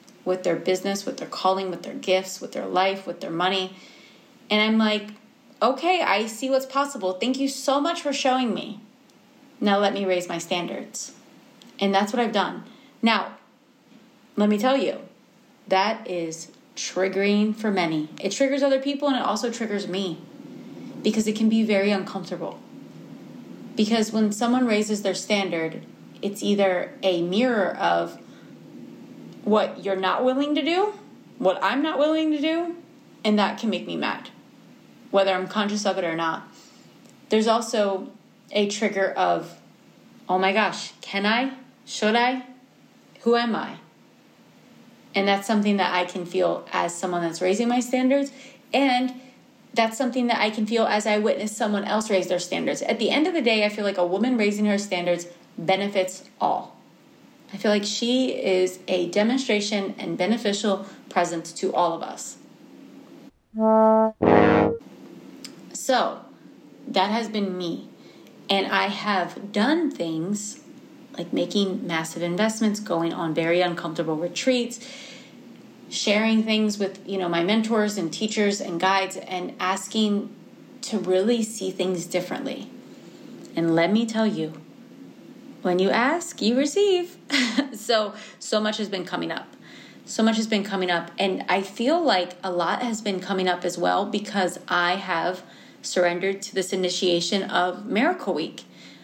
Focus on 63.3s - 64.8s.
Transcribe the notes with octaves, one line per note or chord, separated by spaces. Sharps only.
A3
E2 G#2 A#4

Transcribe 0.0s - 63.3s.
with their business, with their calling, with their gifts, with their life, with their money. And I'm like, okay, I see what's possible. Thank you so much for showing me. Now let me raise my standards. And that's what I've done. Now, let me tell you, that is triggering for many. It triggers other people and it also triggers me because it can be very uncomfortable. Because when someone raises their standard, it's either a mirror of what you're not willing to do, what I'm not willing to do, and that can make me mad, whether I'm conscious of it or not. There's also a trigger of, oh my gosh, can I? Should I? Who am I? And that's something that I can feel as someone that's raising my standards. And that's something that I can feel as I witness someone else raise their standards. At the end of the day, I feel like a woman raising her standards benefits all. I feel like she is a demonstration and beneficial presence to all of us.